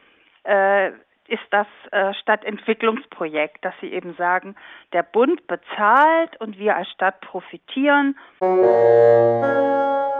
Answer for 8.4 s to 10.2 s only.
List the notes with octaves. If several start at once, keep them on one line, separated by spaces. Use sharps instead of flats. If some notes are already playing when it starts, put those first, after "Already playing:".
F#3
A#2
C#4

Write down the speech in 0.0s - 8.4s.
äh, ist das äh, Stadtentwicklungsprojekt, dass sie eben sagen, der Bund bezahlt und wir als Stadt profitieren.